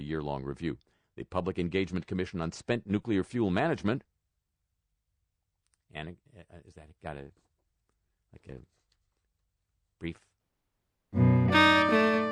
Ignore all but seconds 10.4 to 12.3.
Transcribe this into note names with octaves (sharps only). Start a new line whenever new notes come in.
F#2 B2
D#4 D5
A3